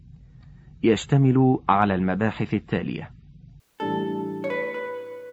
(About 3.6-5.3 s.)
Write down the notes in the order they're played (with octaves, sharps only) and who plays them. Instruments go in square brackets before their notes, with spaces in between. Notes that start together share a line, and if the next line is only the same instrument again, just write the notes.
[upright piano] A2 E3 G3 D4 [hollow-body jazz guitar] A4
[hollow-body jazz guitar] C#5
B4
B4